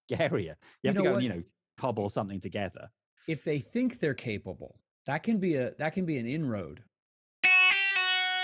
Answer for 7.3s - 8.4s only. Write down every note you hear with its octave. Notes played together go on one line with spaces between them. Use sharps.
F#4
G4
F#4